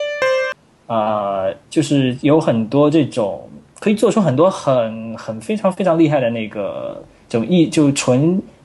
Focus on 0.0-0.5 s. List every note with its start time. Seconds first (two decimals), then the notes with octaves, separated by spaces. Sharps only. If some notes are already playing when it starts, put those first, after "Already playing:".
Already playing: D5
0.22 C5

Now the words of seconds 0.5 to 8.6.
啊、就是有很多这种可以做出很多很很非常非常厉害的那个这种艺就纯